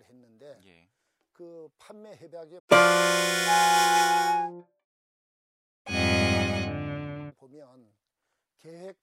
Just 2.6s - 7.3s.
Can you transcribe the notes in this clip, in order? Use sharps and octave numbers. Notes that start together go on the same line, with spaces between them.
F3 F4 F#4 B4 D5
G#5
F2 G#2 G3 D#5 F#5 G#5
D3